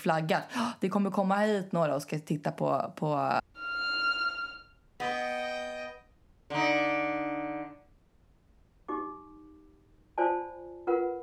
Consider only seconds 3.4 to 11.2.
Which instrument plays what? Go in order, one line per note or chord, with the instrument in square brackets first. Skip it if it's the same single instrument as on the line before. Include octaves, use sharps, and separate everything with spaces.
[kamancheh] F6
[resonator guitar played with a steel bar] B3 [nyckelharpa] D#5 G5
[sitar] D3 D#4
[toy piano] D#4 G4 D6
F4 C5 D5 G#5 A5
F4 A#4 B4 F#5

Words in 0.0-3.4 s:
flaggat. "Ah, Det kommer komma hit några och ska titta på, på